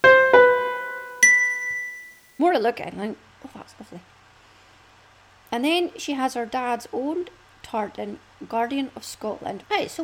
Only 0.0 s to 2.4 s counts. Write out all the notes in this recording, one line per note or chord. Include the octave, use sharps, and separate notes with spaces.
C5
B4
B6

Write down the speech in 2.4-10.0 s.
more I look at it, oh, that's lovely. And then she has her dad's own tartan, Guardian of Scotland. Right, so